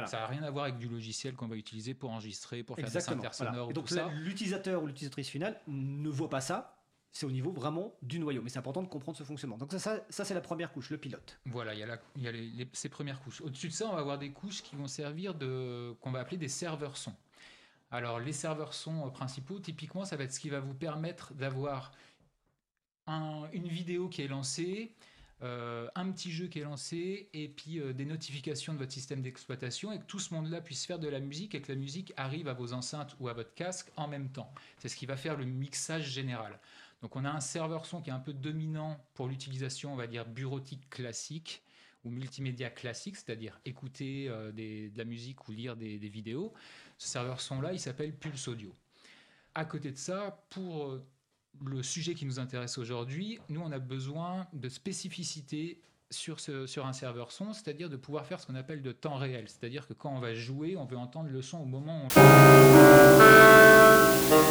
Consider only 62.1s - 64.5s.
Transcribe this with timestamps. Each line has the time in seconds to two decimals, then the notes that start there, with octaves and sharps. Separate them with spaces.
62.16 C2 C#3 D#4
62.73 D3 D#4
63.20 A3
64.31 D#3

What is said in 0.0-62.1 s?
Ça n'a rien à voir avec du logiciel qu'on va utiliser pour enregistrer, pour faire des synthèses sonores. donc l'utilisateur ou l'utilisatrice finale ne voit pas ça. C'est au niveau vraiment du noyau, mais c'est important de comprendre ce fonctionnement. Donc ça, ça, c'est la première couche, le pilote. Voilà, il y a, il y a ces premières couches. Au-dessus de ça, on va avoir des couches qui vont servir de qu'on va appeler des serveurs son. Alors les serveurs son principaux, typiquement, ça va être ce qui va vous permettre d'avoir une vidéo qui est lancée, euh, un petit jeu qui est lancé et puis euh, des notifications de votre système d'exploitation et que tout ce monde-là puisse faire de la musique et que la musique arrive à vos enceintes ou à votre casque en même temps. C'est ce qui va faire le mixage général. Donc on a un serveur son qui est un peu dominant pour l'utilisation, on va dire, bureautique classique ou multimédia classique, c'est-à-dire écouter euh, de la musique ou lire des, des vidéos. Ce serveur son-là, il s'appelle Pulse Audio. À côté de ça, pour le sujet qui nous intéresse aujourd'hui, nous, on a besoin de spécificité sur, ce, sur un serveur son, c'est-à-dire de pouvoir faire ce qu'on appelle de temps réel. C'est-à-dire que quand on va jouer, on veut entendre le son au moment où on